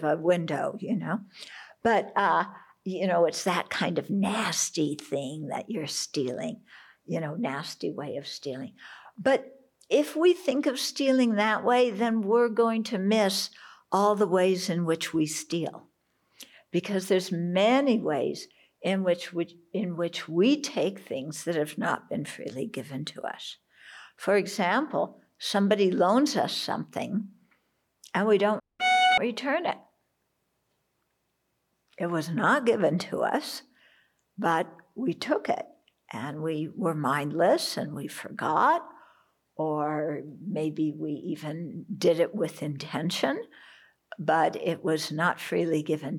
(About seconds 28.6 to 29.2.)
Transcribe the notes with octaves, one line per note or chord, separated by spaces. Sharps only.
F#5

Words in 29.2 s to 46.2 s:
return it. It was not given to us, but we took it and we were mindless and we forgot, or maybe we even did it with intention, but it was not freely given